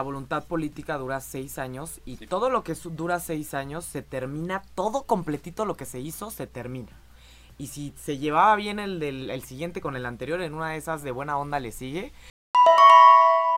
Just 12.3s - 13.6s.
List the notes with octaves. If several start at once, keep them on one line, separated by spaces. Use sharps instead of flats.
B5
E5
C#6
B5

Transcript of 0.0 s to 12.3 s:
voluntad política dura seis años y todo lo que dura seis años se termina, todo completito lo que se hizo se termina. Y si se llevaba bien el del el siguiente con el anterior, en una de esas de buena onda le sigue,